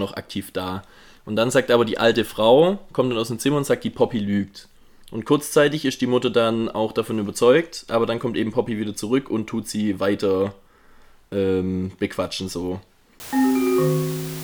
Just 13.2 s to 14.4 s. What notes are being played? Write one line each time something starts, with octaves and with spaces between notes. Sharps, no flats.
C4
G4
F#4
F#4
D#3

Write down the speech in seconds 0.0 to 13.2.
auch aktiv da. Und dann sagt aber die alte Frau, kommt dann aus dem Zimmer und sagt, die Poppy lügt. Und kurzzeitig ist die Mutter dann auch davon überzeugt, aber dann kommt eben Poppy wieder zurück und tut sie weiter ähm, bequatschen so.